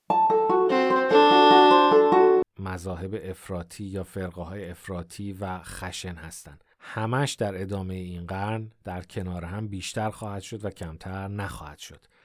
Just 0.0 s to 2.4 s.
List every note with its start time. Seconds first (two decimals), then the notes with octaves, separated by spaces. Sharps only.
0.10 A5
0.30 A4
0.49 F#4
0.70 C4 F#4
0.90 C5
1.10 D4 A4
1.31 F#4
1.51 F#4
1.71 C5
1.91 A4
2.12 F#4